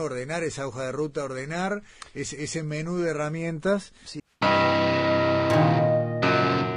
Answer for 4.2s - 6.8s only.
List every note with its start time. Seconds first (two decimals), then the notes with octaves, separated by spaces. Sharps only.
4.42 G2 C3 E3 D#5
5.50 A#2 D#3
6.23 F#2 C#3 F3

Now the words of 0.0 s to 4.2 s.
Ordenar esa hoja de ruta, ordenar ese, ese menú de herramientas Sí.